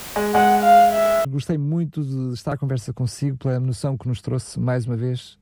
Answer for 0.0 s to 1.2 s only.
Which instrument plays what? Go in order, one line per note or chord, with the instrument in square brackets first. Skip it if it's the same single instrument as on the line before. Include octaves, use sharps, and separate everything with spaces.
[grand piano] G#3
[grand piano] G#3 [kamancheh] F#5
[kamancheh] F5
E5